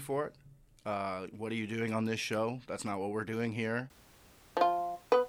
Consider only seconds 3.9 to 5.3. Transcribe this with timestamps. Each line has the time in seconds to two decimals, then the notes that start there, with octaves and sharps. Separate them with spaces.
4.57 F3 F4
5.12 B3 B4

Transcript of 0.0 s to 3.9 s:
for it. Uh, what are you doing on this show? That's not what we're doing here.